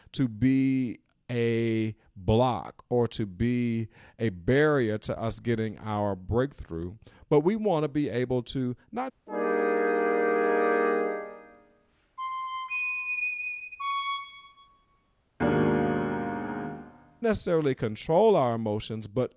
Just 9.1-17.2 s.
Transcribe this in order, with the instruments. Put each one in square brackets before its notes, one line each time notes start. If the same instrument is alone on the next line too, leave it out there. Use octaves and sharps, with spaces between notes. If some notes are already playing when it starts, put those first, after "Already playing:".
[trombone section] G3 A#3 D4 D#4 G#4
[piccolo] C6
D#7
C#6
[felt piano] D#2 G#2 B2 A#3 D4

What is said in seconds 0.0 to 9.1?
to be a block or to be a barrier to us getting our breakthrough. But we want to be able to not